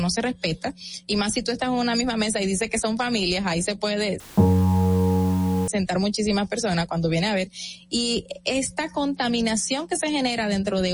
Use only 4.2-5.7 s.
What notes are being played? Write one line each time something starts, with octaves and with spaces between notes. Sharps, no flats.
F#2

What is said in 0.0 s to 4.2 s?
no se respeta. Y más si tú estás en una misma mesa y dice que son familias, ahí se puede